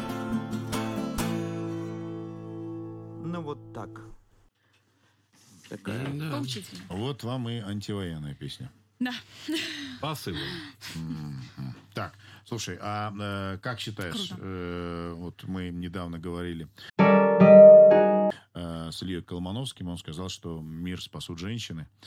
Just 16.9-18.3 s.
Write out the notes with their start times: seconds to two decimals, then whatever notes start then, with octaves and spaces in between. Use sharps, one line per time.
16.99 G3 C#4 A4 A#4 C#5 D5
17.40 G3 D#5
17.91 D#4 F#4 G#4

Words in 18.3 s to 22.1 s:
э, с Ильей Колмановским, он сказал, что мир спасут женщины.